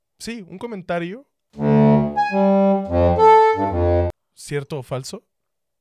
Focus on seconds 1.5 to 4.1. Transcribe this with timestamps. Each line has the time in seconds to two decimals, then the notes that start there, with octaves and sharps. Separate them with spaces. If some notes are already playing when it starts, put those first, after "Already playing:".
1.56 D2
2.17 G#5
2.32 G3
2.87 F2
3.18 A4
3.55 G2
3.69 F2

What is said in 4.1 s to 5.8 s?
cierto o falso,